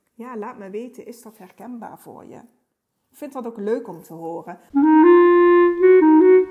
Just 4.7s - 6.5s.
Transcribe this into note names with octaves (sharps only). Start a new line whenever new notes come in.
C#4
D#4
F4
F#4
D#4
F#4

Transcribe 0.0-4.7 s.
ja, laat me weten, is dat herkenbaar voor je? Vind dat ook leuk om te horen.